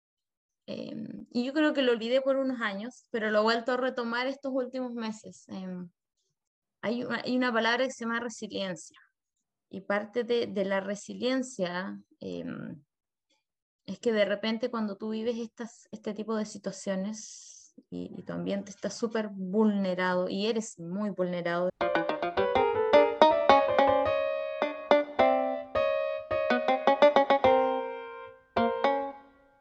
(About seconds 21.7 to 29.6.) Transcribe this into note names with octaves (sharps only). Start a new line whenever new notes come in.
F3 C5 D5
E3
D#3
F3
G3 B4 C#5
C4 G#4 A#4
A4 B4
D4 G#4 A#4
D#4
D5 E5
C#4 C#5 D#5
C5 D5
C#4
C5 D5
C#5 D#5
D4
D4
C4 D5 E5
C#5 D#5
C#5 D#5
B3
C4
C#4
D4
C#4
C#4
C4 A#4 C5
A#3 A#4 C5
C#4